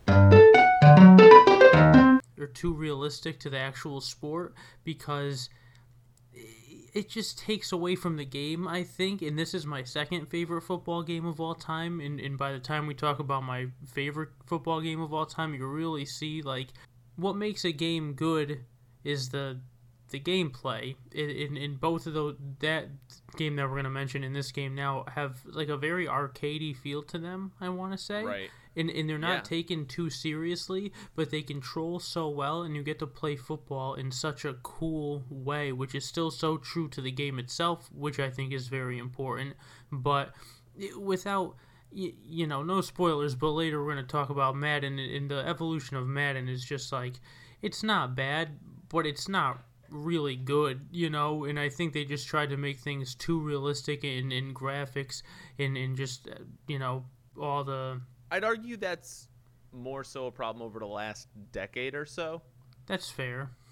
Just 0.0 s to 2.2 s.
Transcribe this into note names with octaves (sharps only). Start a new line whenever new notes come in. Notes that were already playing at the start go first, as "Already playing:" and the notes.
G2
A4
F#5
D3
F#3
A4
B5
G4
C5
D#2
C4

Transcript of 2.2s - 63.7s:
or too realistic to the actual sport because it just takes away from the game, I think. And this is my second favorite football game of all time. And, and by the time we talk about my favorite football game of all time, you really see like what makes a game good is the the gameplay. In, in, both of those, that game that we're gonna mention in this game now have like a very arcadey feel to them. I want to say, Right. and and they're not Yeah. taken too seriously, but they control so well, and you get to play football in such a cool way, which is still so true to the game itself, which I think is very important. But without y- you know, no spoilers, but later we're going to talk about Madden, and the evolution of Madden is just like it's not bad, but it's not really good, you know. And I think they just tried to make things too realistic in, in graphics and in just uh, you know all the I'd argue that's more so a problem over the last decade or so. that's fair.